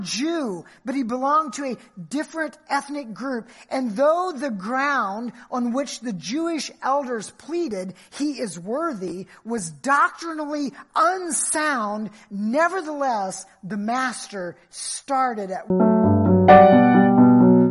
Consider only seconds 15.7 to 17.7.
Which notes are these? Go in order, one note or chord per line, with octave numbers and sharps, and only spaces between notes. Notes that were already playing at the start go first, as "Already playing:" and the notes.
Already playing: F#3
A3
G2
F#3
G3 D5 F#5
B2
G3
B2
F#3